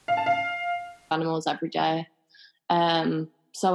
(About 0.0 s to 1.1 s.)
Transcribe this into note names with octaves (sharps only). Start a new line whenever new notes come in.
F5
A5
F5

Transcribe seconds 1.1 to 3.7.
animals every day. Um, so